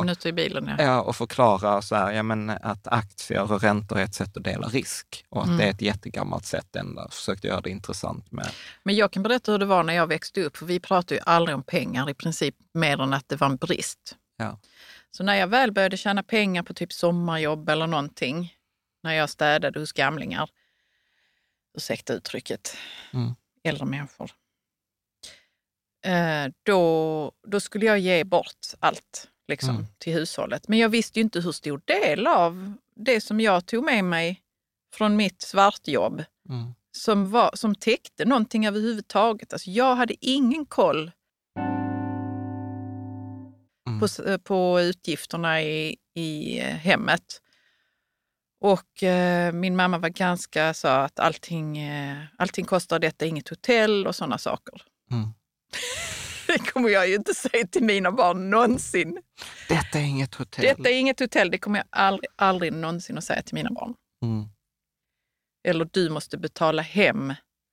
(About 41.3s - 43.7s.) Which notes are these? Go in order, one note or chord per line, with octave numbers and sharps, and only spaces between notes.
G#2 F#3 C4 D4 F#5 A5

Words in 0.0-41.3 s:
minuter i bilen. Ja. Ja, och förklara så här, ja, men att aktier och räntor är ett sätt att dela risk och att Mm. det är ett jättegammalt sätt ändå. Försökte göra det intressant med. Men jag kan berätta hur det var när jag växte upp, för vi pratade ju aldrig om pengar i princip, mer än att det var en brist. Ja. Så när jag väl började tjäna pengar på typ sommarjobb eller någonting, när jag städade hos gamlingar, ursäkta uttrycket, Mm. äldre människor, då, då skulle jag ge bort allt liksom, Mm. till hushållet. Men jag visste ju inte hur stor del av det som jag tog med mig från mitt svartjobb Mm. som, var, som täckte någonting överhuvudtaget. Alltså jag hade ingen koll